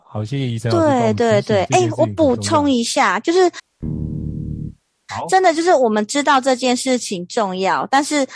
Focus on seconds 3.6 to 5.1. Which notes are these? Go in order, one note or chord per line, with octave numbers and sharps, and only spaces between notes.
D1 D#2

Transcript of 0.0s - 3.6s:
好，谢谢医生。对对对，哎、欸，我补充一下，就是